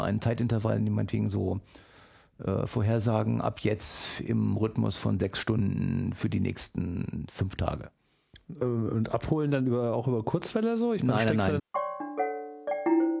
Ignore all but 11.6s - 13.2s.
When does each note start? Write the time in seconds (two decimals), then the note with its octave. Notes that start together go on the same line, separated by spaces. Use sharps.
11.74 C#5 D5 G5 C6 C#6
12.00 D4
12.18 A4 C#5 F#5
12.67 D5 G5
12.86 D4 E4 F4 G5 A#5
13.00 C5